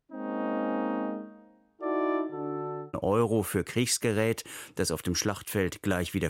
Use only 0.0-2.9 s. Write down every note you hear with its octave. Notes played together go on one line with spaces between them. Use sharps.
G#3 A#3 C4 C#4 D#4
D#4 E4 F#4 A4 D5
D3 D4 F#4 A4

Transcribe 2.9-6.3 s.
Euro für Kriegsgerät, das auf dem Schlachtfeld gleich wieder